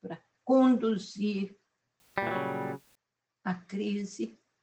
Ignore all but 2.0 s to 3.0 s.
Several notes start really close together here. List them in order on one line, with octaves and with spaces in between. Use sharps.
G3 A#2 E3 F#3 C#3